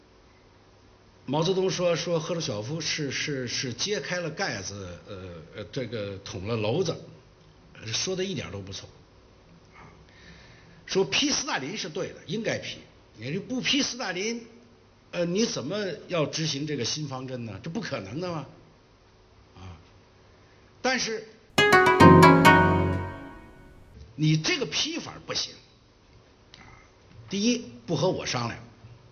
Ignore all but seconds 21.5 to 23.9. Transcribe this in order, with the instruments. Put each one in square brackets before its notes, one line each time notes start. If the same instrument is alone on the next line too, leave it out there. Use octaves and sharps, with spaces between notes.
[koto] G#4
F#4
E4
[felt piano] F#1 F#2 E3 [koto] C4 D#4
[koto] C#4 E4
D#4 F#4